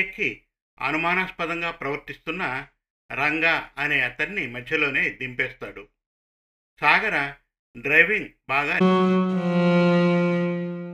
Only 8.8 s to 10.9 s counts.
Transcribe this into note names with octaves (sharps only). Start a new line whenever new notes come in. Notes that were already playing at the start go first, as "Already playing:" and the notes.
Already playing: F#3
F3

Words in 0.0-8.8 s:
ఎక్కి అనుమానాస్పదంగా ప్రవర్తిస్తున్న రంగా అనే అతన్ని మధ్యలోనే దింపేస్తాడు. సాగర డ్రైవింగ్ బాగా